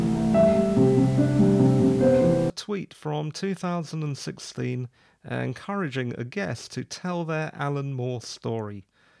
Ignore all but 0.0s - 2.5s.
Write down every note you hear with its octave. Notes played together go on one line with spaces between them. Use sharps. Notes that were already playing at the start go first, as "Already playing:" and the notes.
Already playing: C2 E3 A3
A3
G3 E5
G3
C3
C3
D4
G3
C3
C3
B3 C5
E3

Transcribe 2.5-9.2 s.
tweet from 2016 encouraging a guest to tell their Alan Moore story.